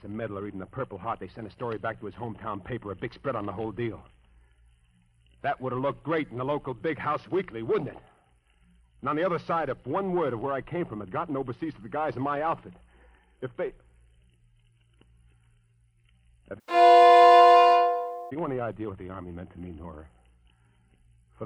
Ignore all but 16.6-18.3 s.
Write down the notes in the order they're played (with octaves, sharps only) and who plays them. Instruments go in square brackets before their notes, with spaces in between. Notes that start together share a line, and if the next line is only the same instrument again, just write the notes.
[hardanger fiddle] F4 B4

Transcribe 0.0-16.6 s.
a medal or even a Purple Heart, they send a story back to his hometown paper, a big spread on the whole deal. That would have looked great in the local big house weekly, wouldn't it? And on the other side, if one word of where I came from had gotten overseas to the guys in my outfit, if they. Have